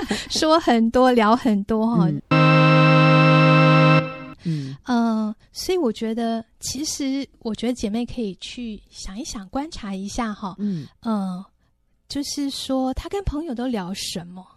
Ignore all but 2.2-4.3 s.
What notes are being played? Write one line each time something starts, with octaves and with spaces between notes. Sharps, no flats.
D#3 C4 E6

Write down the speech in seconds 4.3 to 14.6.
嗯嗯、呃，所以我觉得，其实我觉得姐妹可以去想一想，观察一下哈。嗯嗯、呃，就是说他跟朋友都聊什么？